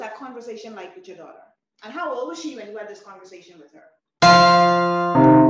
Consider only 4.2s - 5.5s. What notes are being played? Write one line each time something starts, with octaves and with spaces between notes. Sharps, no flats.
F3 F5
C3 D#3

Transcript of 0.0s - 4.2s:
that conversation like with your daughter? And how old was she when you had this conversation with her?